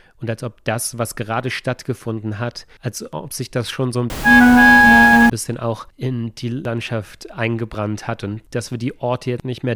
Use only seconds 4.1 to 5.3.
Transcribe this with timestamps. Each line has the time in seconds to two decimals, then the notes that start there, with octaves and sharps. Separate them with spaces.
4.25 B3 G#5
4.40 F#5
4.57 G#5
4.87 A#3